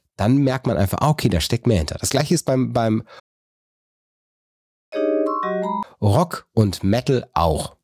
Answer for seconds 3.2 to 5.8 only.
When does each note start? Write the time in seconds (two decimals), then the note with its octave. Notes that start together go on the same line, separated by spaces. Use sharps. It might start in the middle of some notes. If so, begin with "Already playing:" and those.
4.92 D4 D#4 G4 G#4 C#5 D#5
5.26 C6 C#6 E6
5.43 F#3 F#4 G4 D#5
5.62 G#3 A#5 B5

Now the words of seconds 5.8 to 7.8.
Rock und Metal auch.